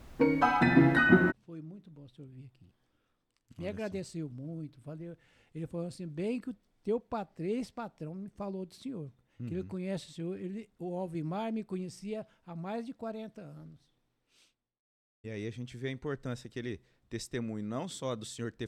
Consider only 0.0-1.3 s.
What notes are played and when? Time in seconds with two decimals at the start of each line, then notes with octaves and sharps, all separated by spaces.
0.19 D#3 C#4 A#4 C#7
0.41 F#5 G#5 B5 D#6 E6 G6
0.61 C2 F2 A6 B6 D#7
0.76 C#3 E3
0.95 D#6 F#6 A#6
1.08 G#1 F2 F3 F#3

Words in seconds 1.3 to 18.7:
Foi muito bom o senhor vir aqui. Me agradeceu muito. Falei, ele falou assim, bem que o teu patrão, patrão me falou do senhor. Uhum. Que ele uhum. conhece o senhor. Ele, o Alvimar me conhecia há mais de 40 anos. E aí a gente vê a importância que ele testemunho não só do senhor ter